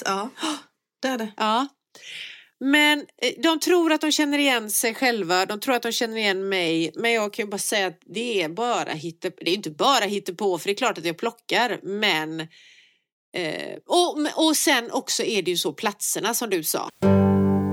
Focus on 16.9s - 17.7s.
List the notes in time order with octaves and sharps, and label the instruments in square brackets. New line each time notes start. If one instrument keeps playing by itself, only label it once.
[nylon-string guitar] G2 D3 G3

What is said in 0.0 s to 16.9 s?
Ja, det är det. Ja. Men eh, de tror att de känner igen sig själva, de tror att de känner igen mig. Men jag kan ju bara säga att det är bara hitte, det är inte bara på för det är klart att jag plockar, men Eh, och, och sen också är det ju så platserna som du sa.